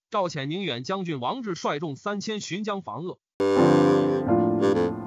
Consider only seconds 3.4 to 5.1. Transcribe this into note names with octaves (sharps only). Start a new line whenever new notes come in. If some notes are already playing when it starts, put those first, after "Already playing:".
Already playing: G2
D3 F3 C4 G4
A2 F3 A#3 D4 F4
G2
F2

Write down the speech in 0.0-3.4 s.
赵遣宁远将军王志率众三千巡江防恶。